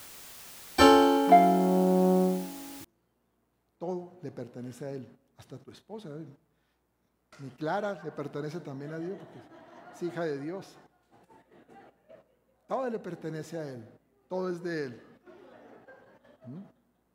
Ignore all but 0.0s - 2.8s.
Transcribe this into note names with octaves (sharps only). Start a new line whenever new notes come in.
C#4 F4 A4 G5
F#3 E4 F5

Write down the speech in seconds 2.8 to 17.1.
todo le pertenece a Él, hasta tu esposa. Mi Clara le pertenece también a Dios, porque hija de Dios. Todo le pertenece a Él. Todo es de Él. ¿Mm?